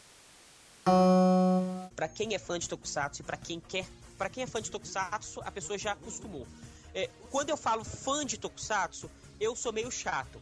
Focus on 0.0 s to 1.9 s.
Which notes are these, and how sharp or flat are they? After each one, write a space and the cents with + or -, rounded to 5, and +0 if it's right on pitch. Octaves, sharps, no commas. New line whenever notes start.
F#3 -10